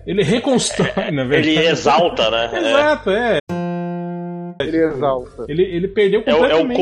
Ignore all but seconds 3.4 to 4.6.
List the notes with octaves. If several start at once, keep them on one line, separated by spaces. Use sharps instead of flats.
F3